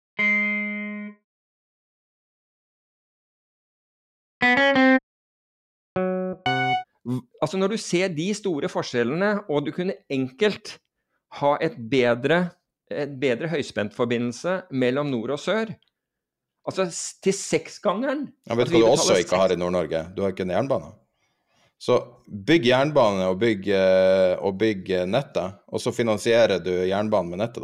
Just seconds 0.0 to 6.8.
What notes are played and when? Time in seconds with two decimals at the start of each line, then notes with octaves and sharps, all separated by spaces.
0.19 G#3
4.42 B3
4.57 C#4
4.75 C4
5.96 F#3
6.46 C3 F#5